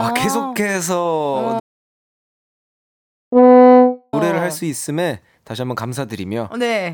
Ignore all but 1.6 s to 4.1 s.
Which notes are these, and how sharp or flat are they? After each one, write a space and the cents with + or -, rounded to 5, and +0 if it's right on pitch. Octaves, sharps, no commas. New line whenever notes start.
B3 +25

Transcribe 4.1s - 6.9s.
노래를 할 수 있음에 다시 한번 감사드리며 네.